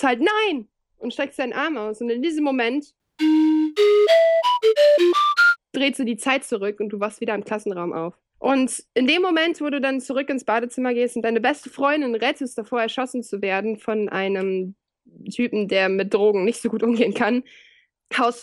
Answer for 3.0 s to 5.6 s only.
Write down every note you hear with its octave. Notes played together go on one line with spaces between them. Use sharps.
D#4
G#4
E5
B5
A4
D5
F4
D6
F6